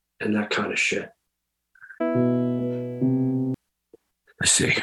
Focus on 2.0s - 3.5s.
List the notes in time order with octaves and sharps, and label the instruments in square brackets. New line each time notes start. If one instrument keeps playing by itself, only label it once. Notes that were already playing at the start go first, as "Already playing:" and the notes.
Already playing: [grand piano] B3 [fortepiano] E4
[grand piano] B2
B3
C3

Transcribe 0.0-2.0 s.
and that kind of shit.